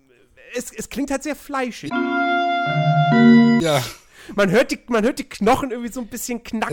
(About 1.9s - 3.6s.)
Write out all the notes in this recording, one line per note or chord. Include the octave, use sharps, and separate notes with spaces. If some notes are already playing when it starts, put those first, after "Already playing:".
B3 C#4 F4 F5
D3 D#3
A#3 F#4 A#4 B5